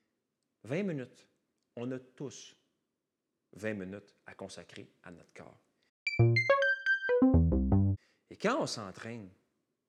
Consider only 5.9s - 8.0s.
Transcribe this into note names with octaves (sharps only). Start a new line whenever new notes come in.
D7
A#2
C7
C#5
G6
G6
B4
C4
E2
C2
G2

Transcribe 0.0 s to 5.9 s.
20 minutes. On a tous 20 minutes à consacrer à notre corps.